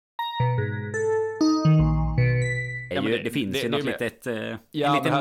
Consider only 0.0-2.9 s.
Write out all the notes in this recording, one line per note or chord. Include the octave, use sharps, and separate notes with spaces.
A#5
B2
G#2
A4
D#4
D#3
A#1
B2
B6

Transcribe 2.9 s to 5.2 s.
är ja, ju, det, det finns det, ju något litet... Eh, en liten